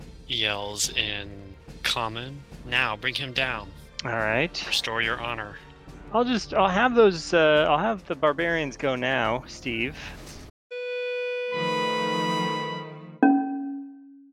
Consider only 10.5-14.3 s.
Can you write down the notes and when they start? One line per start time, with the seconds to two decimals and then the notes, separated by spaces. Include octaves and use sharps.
10.71 B4
11.53 D#3 F3 A3 B5
13.23 C#4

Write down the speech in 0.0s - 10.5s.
yells in common. Now bring him down. All right. Restore your honor. I'll just I'll have those uh, I'll have the barbarians go now, Steve.